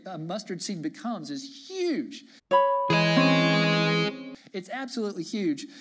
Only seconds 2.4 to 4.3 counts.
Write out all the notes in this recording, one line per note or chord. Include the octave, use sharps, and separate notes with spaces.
C#5 B5
E3 G#4 D#5
C4 C#4